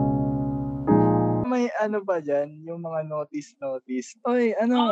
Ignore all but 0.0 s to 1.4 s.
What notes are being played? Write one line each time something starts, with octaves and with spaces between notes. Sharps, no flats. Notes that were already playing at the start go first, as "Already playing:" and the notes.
Already playing: C#2 B2 G#3 C#4
A#2 F3 G#3 D#4 G#4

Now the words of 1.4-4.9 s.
may ano ba dyan? Yung mga notice-notice. Oy, ano,